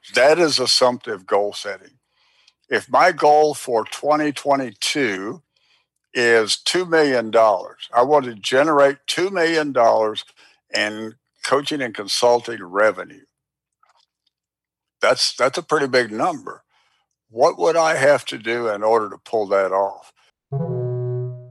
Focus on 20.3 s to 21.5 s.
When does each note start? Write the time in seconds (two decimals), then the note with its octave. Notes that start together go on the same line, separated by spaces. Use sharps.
20.52 C#3
20.59 E3
20.65 B2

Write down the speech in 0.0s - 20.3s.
That is assumptive goal setting. If my goal for 2022 is $2 million, I want to generate $2 million in coaching and consulting revenue. That's, that's a pretty big number. What would I have to do in order to pull that off?